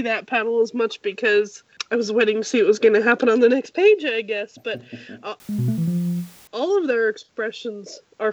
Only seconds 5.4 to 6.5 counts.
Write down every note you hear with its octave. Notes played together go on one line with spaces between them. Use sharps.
G#3
B2
A3
E3
F3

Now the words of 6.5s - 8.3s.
all of their expressions are